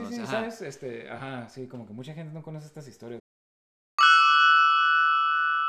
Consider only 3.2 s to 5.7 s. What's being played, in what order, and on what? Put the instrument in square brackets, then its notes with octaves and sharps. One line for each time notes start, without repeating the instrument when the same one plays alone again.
[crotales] D6 E6 F#6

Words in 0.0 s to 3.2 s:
conoce. sí, Ajá. ¿sabes? Este, ajá, sí, como que mucha gente no conoce estas historias.